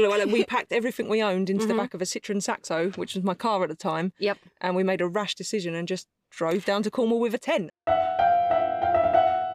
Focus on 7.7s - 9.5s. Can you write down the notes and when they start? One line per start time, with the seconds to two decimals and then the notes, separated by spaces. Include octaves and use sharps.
7.87 E5 F#5
8.19 F5 G5
8.50 E5 F#5
8.82 F5 G5
8.94 E5
9.04 F5
9.14 E5 F#5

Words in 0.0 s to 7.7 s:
We packed everything we owned into the back of a Citroen Saxo, which was my car at the time. Yep. And we made a rash decision and just drove down to Cornwall with a tent.